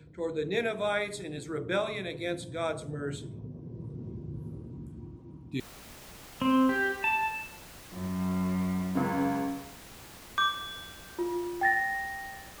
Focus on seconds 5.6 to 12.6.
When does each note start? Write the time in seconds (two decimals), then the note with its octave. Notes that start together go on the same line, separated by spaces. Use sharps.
6.42 C4
6.69 G4
7.04 A5
7.92 F#2
8.95 C#2 C#3
10.38 D6 G6
11.19 F4
11.61 G5 A6 A#6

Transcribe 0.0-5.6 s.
toward the Ninevites and his rebellion against God's mercy. Do